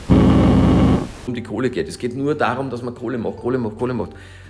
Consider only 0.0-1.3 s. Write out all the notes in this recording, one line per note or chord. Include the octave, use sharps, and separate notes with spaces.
B1 F2 G#2